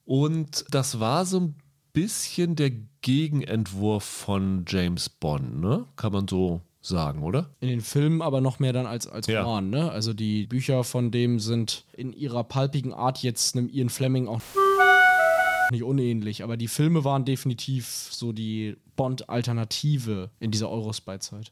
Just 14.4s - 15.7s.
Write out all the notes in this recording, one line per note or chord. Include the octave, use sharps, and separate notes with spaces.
G4
F#5
E5
F#5